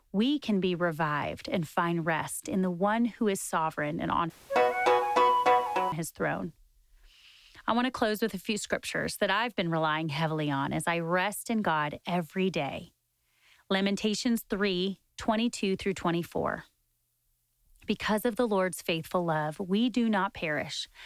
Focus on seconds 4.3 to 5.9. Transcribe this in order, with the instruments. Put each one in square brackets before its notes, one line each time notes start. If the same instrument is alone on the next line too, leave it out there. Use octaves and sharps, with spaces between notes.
[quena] C#5
[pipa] B2 B3 F#4 [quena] D#5
[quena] F#5
[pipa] B2 B3 F#4 [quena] G#5
[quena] G#5
[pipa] B2 B3 F#4 [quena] B5
[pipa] B2 B3 F#4 [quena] B5
[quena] G#5
[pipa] F#3 [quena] B5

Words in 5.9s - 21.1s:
his throne. I want to close with a few scriptures that I've been relying heavily on as I rest in God every day. Lamentations 3 22 through 24. Because of the Lord's faithful love, we do not perish,